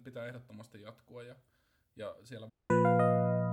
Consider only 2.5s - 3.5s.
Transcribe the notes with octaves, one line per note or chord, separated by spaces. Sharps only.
A#2 F3 B4
F5
D#5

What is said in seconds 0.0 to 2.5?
pitää ehdottomasti jatkua ja, ja siellä